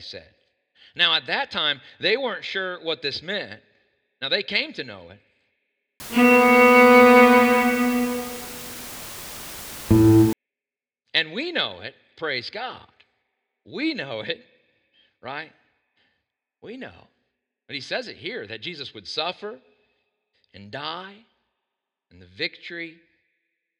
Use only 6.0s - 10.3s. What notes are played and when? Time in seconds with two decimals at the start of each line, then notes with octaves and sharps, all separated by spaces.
6.13 A#3 B3
9.91 A2